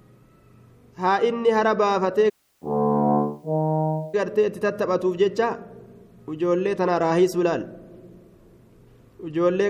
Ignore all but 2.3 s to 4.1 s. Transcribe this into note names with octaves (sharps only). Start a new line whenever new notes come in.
D2
D#3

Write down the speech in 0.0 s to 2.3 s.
haa inni hara baafatee